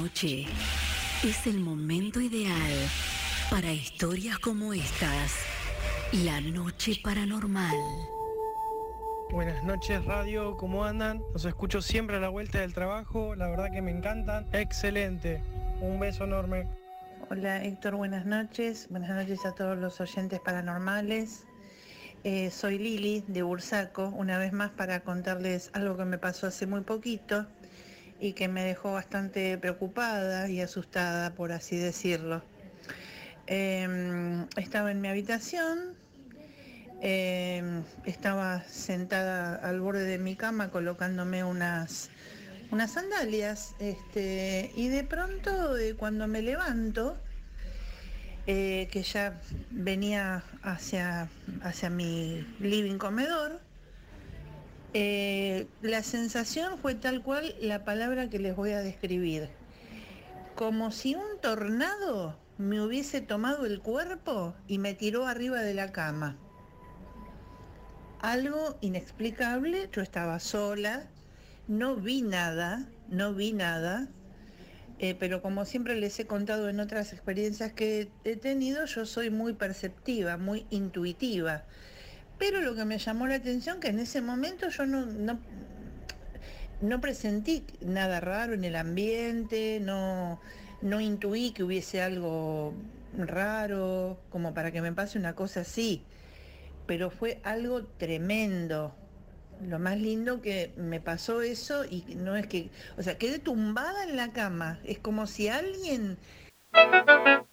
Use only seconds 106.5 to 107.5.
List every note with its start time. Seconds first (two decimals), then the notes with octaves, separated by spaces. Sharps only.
106.75 B2 A3 E5
106.91 F#4
107.08 B2 A3 D4
107.25 C#4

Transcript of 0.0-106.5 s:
noche es el momento ideal para historias como estas. La noche paranormal. Buenas noches radio, ¿cómo andan? Los escucho siempre a la vuelta del trabajo, la verdad que me encantan. Excelente, un beso enorme. Hola Héctor, buenas noches. Buenas noches a todos los oyentes paranormales. Eh, soy Lili de Bursaco, una vez más para contarles algo que me pasó hace muy poquito y que me dejó bastante preocupada y asustada, por así decirlo. Em, estaba en mi habitación, em, estaba sentada al borde de mi cama colocándome unas, unas sandalias este, y de pronto cuando me levanto, eh, que ya venía hacia, hacia mi living comedor, eh, la sensación fue tal cual la palabra que les voy a describir. Como si un tornado me hubiese tomado el cuerpo y me tiró arriba de la cama. Algo inexplicable, yo estaba sola, no vi nada, no vi nada, eh, pero como siempre les he contado en otras experiencias que he tenido, yo soy muy perceptiva, muy intuitiva. Pero lo que me llamó la atención que en ese momento yo no, no, no presentí nada raro en el ambiente, no, no intuí que hubiese algo raro, como para que me pase una cosa así. Pero fue algo tremendo. Lo más lindo que me pasó eso y no es que, o sea, quedé tumbada en la cama. Es como si alguien